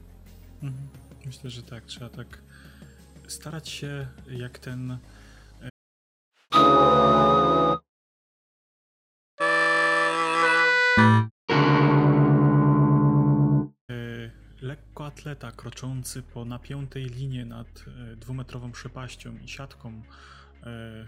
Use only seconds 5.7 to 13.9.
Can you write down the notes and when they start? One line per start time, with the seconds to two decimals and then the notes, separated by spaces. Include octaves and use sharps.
6.53 D2 C#3 E3 D#6
9.41 E3 D5
10.43 B4
10.97 A2 G3
11.50 C#2 D3 F#4 A#4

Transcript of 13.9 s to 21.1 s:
lekkoatleta kroczący po napiętej linie nad y, dwumetrową przepaścią i siatką y,